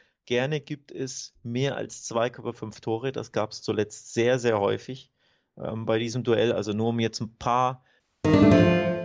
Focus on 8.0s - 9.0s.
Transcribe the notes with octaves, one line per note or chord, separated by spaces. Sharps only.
D#3
D4
A3
F3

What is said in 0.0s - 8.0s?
Gerne gibt es mehr als 2,5 Tore. Das gab es zuletzt sehr, sehr häufig ähm, bei diesem Duell. Also nur um jetzt ein paar,